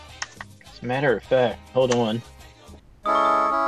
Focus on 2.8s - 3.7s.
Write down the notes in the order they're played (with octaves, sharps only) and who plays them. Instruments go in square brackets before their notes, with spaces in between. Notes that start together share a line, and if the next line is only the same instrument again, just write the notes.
[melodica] G#3 C#4 E4 A4 [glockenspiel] D#6
[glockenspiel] C#6
D#6
[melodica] C#4 E4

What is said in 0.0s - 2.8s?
as a matter of fact, hold on.